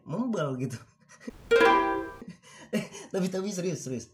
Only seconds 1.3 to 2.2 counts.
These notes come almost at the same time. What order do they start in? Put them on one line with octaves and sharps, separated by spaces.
A#4 C5 E4 G4